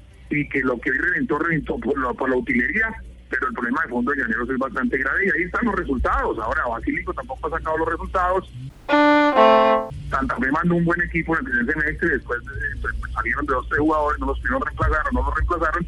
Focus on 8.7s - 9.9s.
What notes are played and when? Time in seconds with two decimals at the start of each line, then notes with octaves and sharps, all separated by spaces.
8.89 D4
9.35 A3 C4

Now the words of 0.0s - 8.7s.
y que lo que hoy reventó, reventó por la, por la utilería, pero el problema de fondo de Llaneros es bastante grave y ahí están los resultados. Ahora, Basílico tampoco ha sacado los resultados